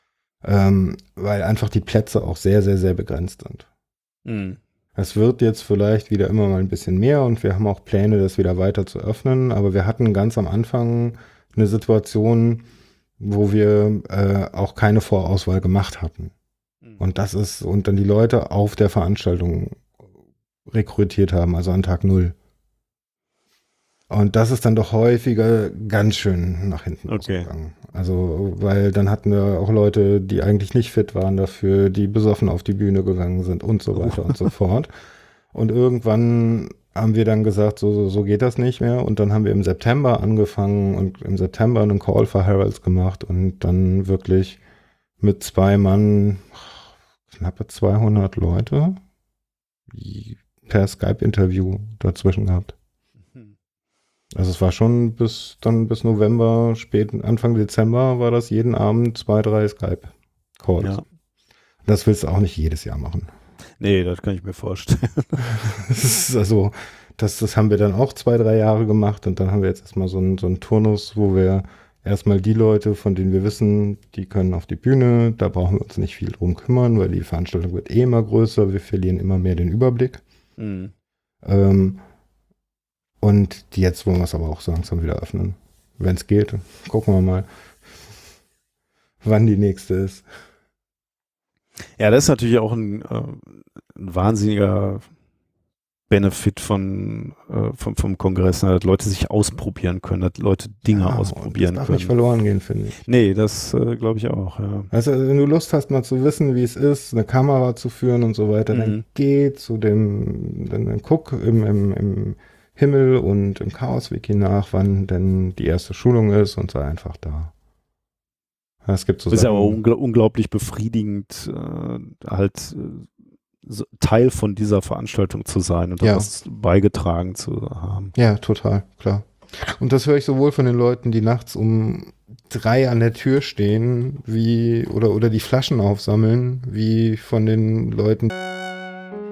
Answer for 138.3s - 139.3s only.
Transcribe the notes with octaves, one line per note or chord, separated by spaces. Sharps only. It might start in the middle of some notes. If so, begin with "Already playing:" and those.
Already playing: F#3 F#5
G#3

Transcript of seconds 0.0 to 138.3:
Ähm, weil einfach die Plätze auch sehr, sehr, sehr begrenzt sind. Hm. Es wird jetzt vielleicht wieder immer mal ein bisschen mehr und wir haben auch Pläne, das wieder weiter zu öffnen. Aber wir hatten ganz am Anfang eine Situation, wo wir äh, auch keine Vorauswahl gemacht hatten. Hm. Und das ist, und dann die Leute auf der Veranstaltung rekrutiert haben, also an Tag Null. Und das ist dann doch häufiger ganz schön nach hinten Okay. losgegangen. Also, weil dann hatten wir auch Leute, die eigentlich nicht fit waren dafür, die besoffen auf die Bühne gegangen sind und so weiter und so fort. Und irgendwann haben wir dann gesagt, so, so, so geht das nicht mehr. Und dann haben wir im September angefangen und im September einen Call for Heralds gemacht und dann wirklich mit zwei Mann knappe 200 Leute per Skype-Interview dazwischen gehabt. Also es war schon bis dann bis November, spät Anfang Dezember war das jeden Abend zwei, drei Skype-Calls. Ja. Das willst du auch nicht jedes Jahr machen. Nee, das kann ich mir vorstellen. Das ist also, das, das haben wir dann auch zwei, drei Jahre gemacht und dann haben wir jetzt erstmal so einen, so einen Turnus, wo wir erstmal die Leute, von denen wir wissen, die können auf die Bühne, da brauchen wir uns nicht viel drum kümmern, weil die Veranstaltung wird eh immer größer, wir verlieren immer mehr den Überblick. Hm. Ähm, und jetzt wollen wir es aber auch so langsam wieder öffnen. Wenn es geht, gucken wir mal, wann die nächste ist. Ja, das ist natürlich auch ein, äh, ein wahnsinniger Benefit von, äh, vom, vom Kongress, ne, dass Leute sich ausprobieren können, dass Leute Dinge Ja, ausprobieren das darf können. nicht verloren gehen, finde ich. Nee, das äh, glaube ich auch, ja. Also, wenn du Lust hast, mal zu wissen, wie es ist, eine Kamera zu führen und so weiter, Mhm. dann geh zu dem, dann, dann guck im, im, im Himmel und im Chaos-Wiki nach, wann denn die erste Schulung ist und sei einfach da. Es gibt so Das ist ja aber Sachen- ungl unglaublich befriedigend, äh, halt äh, so Teil von dieser Veranstaltung zu sein und Ja. was beigetragen zu haben. Ja, total, klar. Und das höre ich sowohl von den Leuten, die nachts um drei an der Tür stehen, wie, oder, oder die Flaschen aufsammeln, wie von den Leuten,